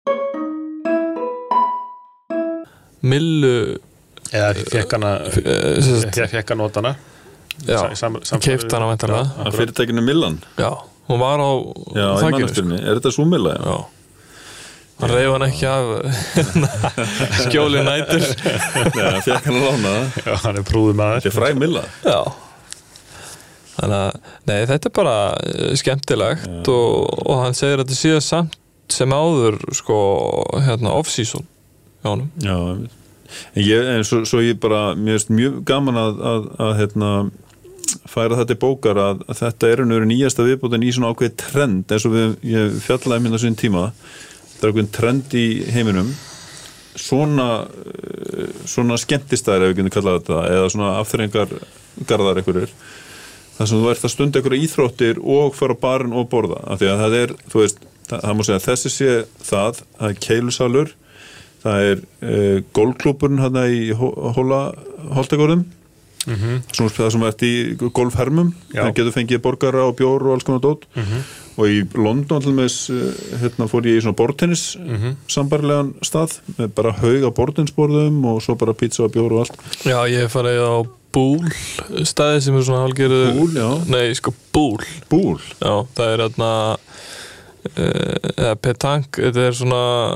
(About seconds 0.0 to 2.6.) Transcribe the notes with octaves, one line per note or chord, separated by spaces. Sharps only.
C#5
D#4
E4
B4
B5
E4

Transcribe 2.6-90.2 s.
millu eða eh, fekk hann notana. Já, keipt hana væntanlega. Að fyrirtækinu Millan? Já, hún var á Já, í mannasturni, er þetta svo Milla? Já. Já. Hann reyf hann ekki af skjóli nætur. Nei, hann fekk hann að lána það. Já, hann er prúður maður. Þetta er fræg Milla. Já Þannig að, nei, þetta er bara eh, skemmtilegt og, og hann segir að þetta sé samt sem áður sko, hérna, off-season hjá honum. Já, ég, en svo, svo ég bara mér finnst mjög gaman að, að, að hérna, færa þetta í bókar að, að þetta er ennur nýjasta viðbútin í svona ákveð trend eins og við, ég fjallaði minna sín tíma. Þetta er ákveðin trend í heiminum. Svona uh, svona skemmtistæðir ef við getum kallað þetta eða svona afþrengargarðar einhverjir þar sem þú ert að stunda einhverja íþróttir og fara á barinn og borða. Af því að það er, þú veist, það, það má segja að þessi sé það, það er keilusalur það er uh, gólklúburinn hann í hóla holtegórðum svona það sem ert í golfhermum það getur fengið borgara og bjór og alls konar dót. Og í London til með hérna fór ég í svona bortennis sambarlegan stað með bara haug á bortensborðum og svo bara pizza og bjór og allt. Já, ég farið á Búl staði sem er svona hálfgerðu Búl, já. Nei, sko Búl. Búl? Já, það er hérna eða petank, þetta er svona